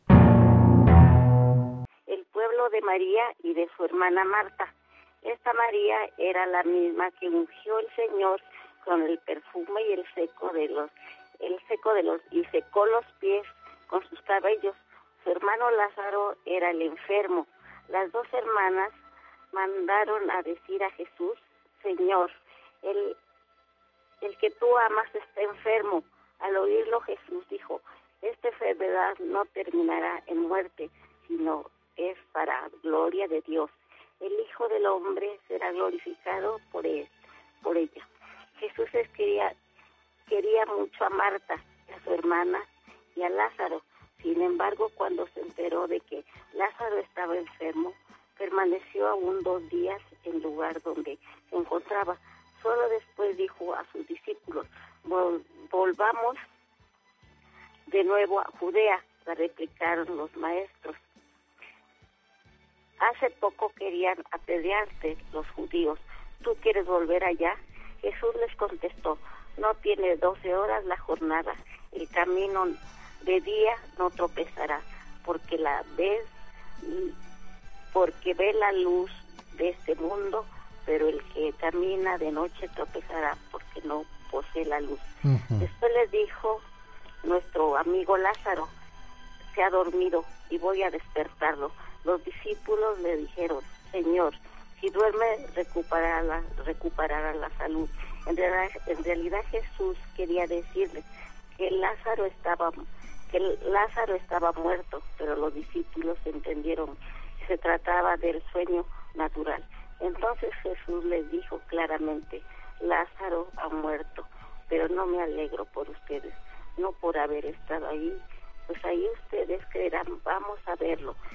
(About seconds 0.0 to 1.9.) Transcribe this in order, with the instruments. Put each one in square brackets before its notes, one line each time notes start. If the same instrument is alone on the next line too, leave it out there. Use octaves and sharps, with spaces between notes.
[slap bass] F2 A#2 F3 F#3
E2
B2